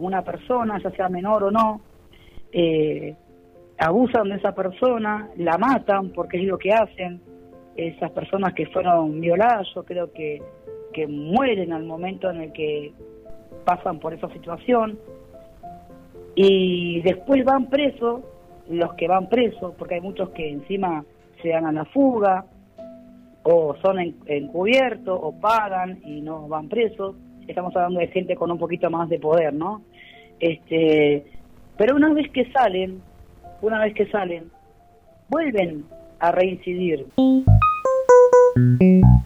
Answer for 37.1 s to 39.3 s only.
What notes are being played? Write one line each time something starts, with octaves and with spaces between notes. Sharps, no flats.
C4
G#1
D#6
C5
B4
B4
B2
F#3
B1